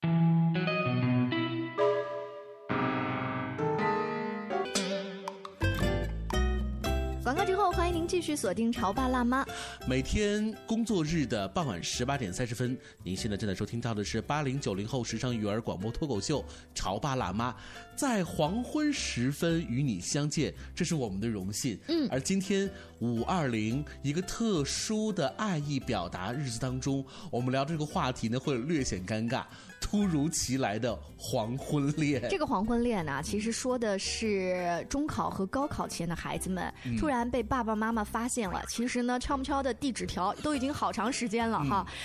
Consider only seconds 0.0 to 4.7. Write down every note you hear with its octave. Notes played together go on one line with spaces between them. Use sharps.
E3
F#3
D#5
B2
B2
E4
G#4 D5 E5 B5
B1 G#2 C3
D#3 A4
G#3 A#3 A5 D#6 B6
F#4 G4 C#5 F5